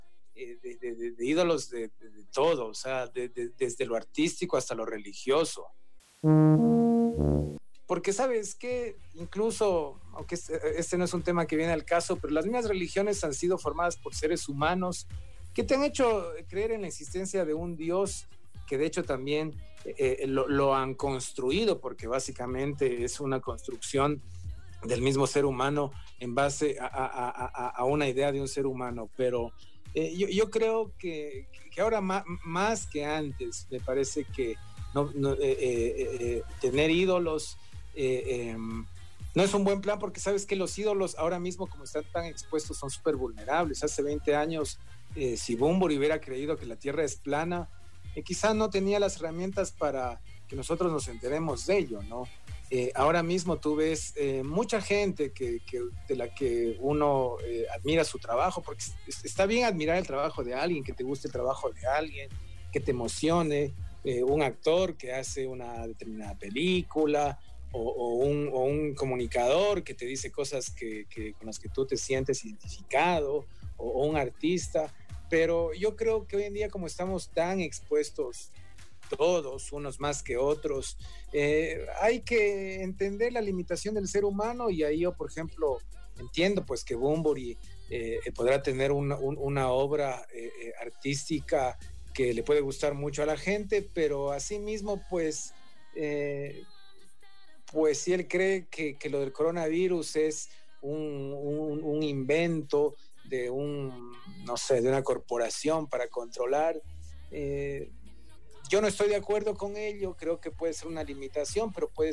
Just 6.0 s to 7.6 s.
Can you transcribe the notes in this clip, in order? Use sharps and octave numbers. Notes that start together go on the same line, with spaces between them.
D#3
A#3
D2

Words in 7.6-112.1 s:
porque sabes que incluso, aunque este, este, no es un tema que viene al caso, pero las mismas religiones han sido formadas por seres humanos que te han hecho creer en la existencia de un Dios que de hecho también eh, lo, lo, han construido, porque básicamente es una construcción del mismo ser humano en base a, a, a, a una idea de un ser humano, pero eh, yo, creo que, ahora más, más, que antes me parece que eh, eh, tener ídolos eh, eh, no es un buen plan porque sabes que los ídolos ahora mismo como están tan expuestos son súper vulnerables. Hace 20 años, eh, si Bumburi hubiera creído que la Tierra es plana, eh, quizá no tenía las herramientas para que nosotros nos enteremos de ello, ¿no? Eh, ahora mismo tú ves mucha gente que, que, de la que uno admira su trabajo, porque está bien admirar el trabajo de alguien, que te guste el trabajo de alguien, que te emocione, un actor que hace una determinada película, o, un, comunicador que te dice cosas que, con las que tú te sientes identificado, o, un artista, pero yo creo que hoy en día como estamos tan expuestos todos, unos más que otros, eh, hay que entender la limitación del ser humano. Y ahí yo, por ejemplo, entiendo pues que Bumburi eh, podrá tener una obra artística que le puede gustar mucho a la gente, pero asimismo pues pues si él cree que, que, lo del coronavirus es un, un, invento de un, no sé, de una corporación para controlar, eh, yo no estoy de acuerdo con ello, creo que puede ser una limitación, pero puede